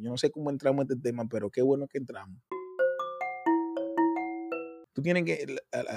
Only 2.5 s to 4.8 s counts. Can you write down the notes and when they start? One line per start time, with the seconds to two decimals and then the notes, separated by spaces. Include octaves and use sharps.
2.52 F#4
2.79 C5
2.99 D6
3.21 F#5
3.46 E4
3.77 C#5
3.98 E4
4.16 F#5
4.52 B4